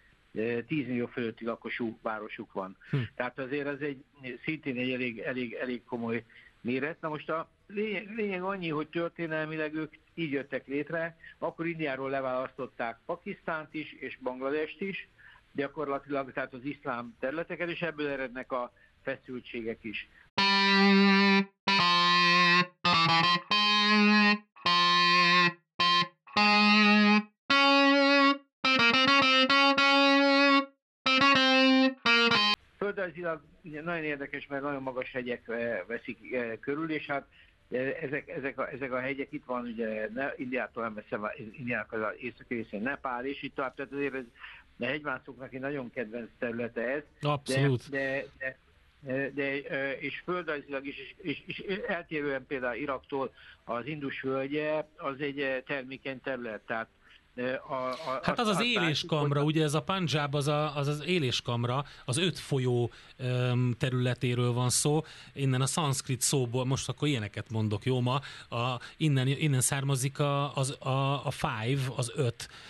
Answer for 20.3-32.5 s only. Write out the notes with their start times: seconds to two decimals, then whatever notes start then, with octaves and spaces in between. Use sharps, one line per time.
20.38 G3
21.68 G3
21.80 F3
22.85 F3
22.94 E3
23.09 E3
23.23 F3
23.51 G#3
24.66 F3
25.80 F3
26.37 G#3
27.50 C#4
28.65 C4
28.79 A#3
28.94 C4
29.08 C#4
29.22 C4
29.50 C#4
29.78 C#4
31.06 C4
31.21 C#4
31.35 C4
32.06 A#3
32.31 A#3
32.35 G#3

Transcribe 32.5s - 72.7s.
Földrajzilag nagyon érdekes, mert nagyon magas hegyek veszik körül, és hát ezek, ezek, a, ezek a hegyek itt van, ugye ne, Indiától nem veszem, Indiának az északi részén Nepál, és itt tovább, tehát azért ez, de hegymászóknak egy nagyon kedvenc területe ez. Abszolút. De, de, de, de és földrajzilag is, és, és, és eltérően például Iraktól az Indus völgye, az egy termékeny terület, tehát a, a, hát az az, az éléskamra, ugye ez a Punjab az, a, az az éléskamra, az öt folyó um, területéről van szó, innen a szanszkrit szóból, most akkor ilyeneket mondok, jó ma, a, innen, innen származik a, az, a, a five, az öt,